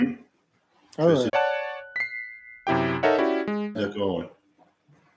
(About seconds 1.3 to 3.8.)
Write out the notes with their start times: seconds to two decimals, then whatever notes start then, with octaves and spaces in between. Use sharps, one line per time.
1.33 C#5 D5 F#5 A5 F#6
1.96 B6 C7
2.67 F#2 C3 E4 G4 G5
3.03 D#4 A4 A#4 C#5 E5 F#5
3.18 C#4 E4 F#4 G4 D5
3.47 G#3